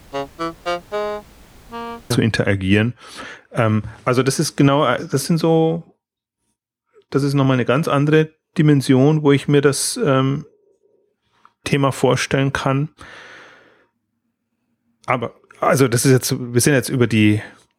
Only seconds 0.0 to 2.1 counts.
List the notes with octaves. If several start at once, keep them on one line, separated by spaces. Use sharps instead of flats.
C#3
E3
F3
G#3
A#3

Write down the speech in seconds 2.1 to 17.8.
zu interagieren. Ähm, also das ist genau, das sind so, das ist nochmal eine ganz andere Dimension, wo ich mir das ähm, Thema vorstellen kann. Aber, also das ist jetzt, wir sind jetzt über die,